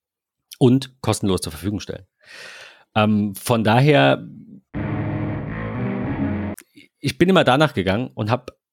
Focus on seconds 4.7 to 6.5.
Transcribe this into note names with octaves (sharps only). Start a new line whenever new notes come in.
D#1 G#1 G#2 D3
A1
B2 G3
F1 G#2 D3 C#4
F#2 G#3